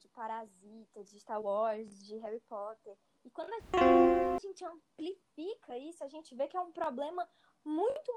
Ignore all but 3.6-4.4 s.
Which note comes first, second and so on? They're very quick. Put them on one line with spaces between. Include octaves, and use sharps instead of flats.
F#4 F4 C4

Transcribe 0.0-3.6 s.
de Parasita, de Star Wars, de Harry Potter, e quando a